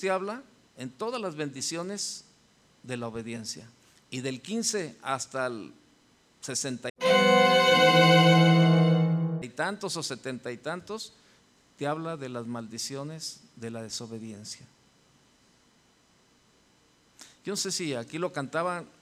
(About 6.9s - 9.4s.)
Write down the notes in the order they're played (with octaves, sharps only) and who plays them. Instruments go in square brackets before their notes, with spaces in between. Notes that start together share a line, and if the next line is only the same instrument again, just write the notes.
[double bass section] F3 G3 B3 [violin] C5 F#5
[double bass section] D#3 E3 G#3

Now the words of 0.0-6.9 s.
te habla en todas las bendiciones de la obediencia. Y del 15 hasta el sesenta